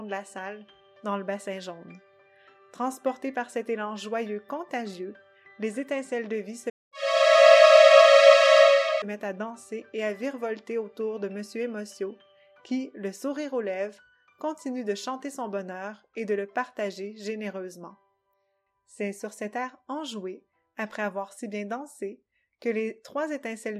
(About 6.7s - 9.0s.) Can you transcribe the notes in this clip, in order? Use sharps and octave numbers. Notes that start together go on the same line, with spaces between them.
C#5 D#5 E5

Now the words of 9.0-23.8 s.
mettent à danser et à virevolter autour de Monsieur Émotion, qui, le sourire aux lèvres, continue de chanter son bonheur et de le partager généreusement. C'est sur cet air enjoué, après avoir si bien dansé, que les trois étincelles